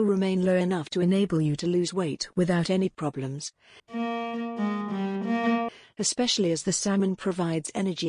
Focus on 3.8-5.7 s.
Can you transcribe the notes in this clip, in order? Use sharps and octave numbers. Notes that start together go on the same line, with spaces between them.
A#3
G#3
G3
A#3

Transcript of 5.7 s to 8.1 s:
especially as the salmon provides energy